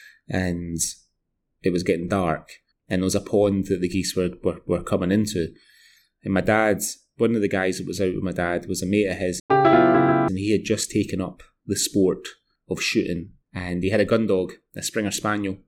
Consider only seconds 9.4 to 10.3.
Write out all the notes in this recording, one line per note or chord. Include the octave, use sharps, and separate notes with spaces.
C#3 G4
E4
F#3 B3 F4
C#3 E4
E4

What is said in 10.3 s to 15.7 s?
and he had just taken up the sport of shooting. And he had a gun dog, a Springer Spaniel.